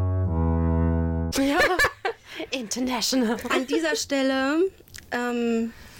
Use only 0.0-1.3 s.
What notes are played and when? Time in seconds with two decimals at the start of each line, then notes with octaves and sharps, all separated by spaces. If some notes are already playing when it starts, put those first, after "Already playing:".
Already playing: F#2
0.30 E2